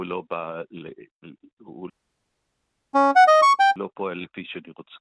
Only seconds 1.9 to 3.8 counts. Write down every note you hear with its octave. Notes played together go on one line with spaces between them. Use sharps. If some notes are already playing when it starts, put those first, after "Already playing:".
C#4
F#5
D#5
C#6
G5